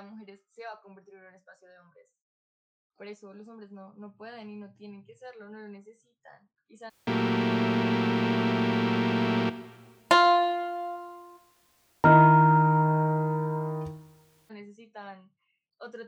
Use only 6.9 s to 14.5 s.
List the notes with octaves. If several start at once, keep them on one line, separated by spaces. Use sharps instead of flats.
A#2 F#3 A3 A#3 E4 G4
F4 F5
D#3 D#4 E4 A#5 F6